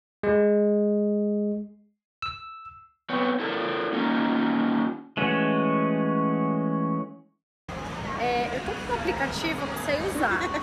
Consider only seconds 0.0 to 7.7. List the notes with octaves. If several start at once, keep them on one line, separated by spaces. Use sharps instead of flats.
G#3
E6
B3 C4 B4 C#5
E4 A4 A#4
A#3 C#4 D#4 F4
E3 G#3 A3 C#4 F#4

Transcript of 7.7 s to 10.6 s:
É, eu tô com um aplicativo, eu não sei usar.